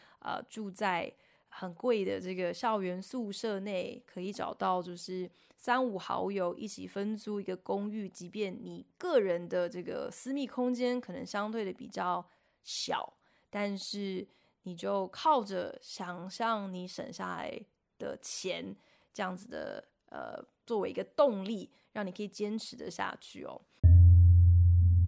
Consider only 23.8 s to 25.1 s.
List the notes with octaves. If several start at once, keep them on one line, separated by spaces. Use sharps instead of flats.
F2